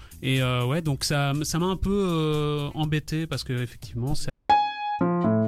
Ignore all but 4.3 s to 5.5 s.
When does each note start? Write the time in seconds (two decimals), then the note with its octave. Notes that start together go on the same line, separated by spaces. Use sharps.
4.50 G#5
5.01 F3
5.24 A2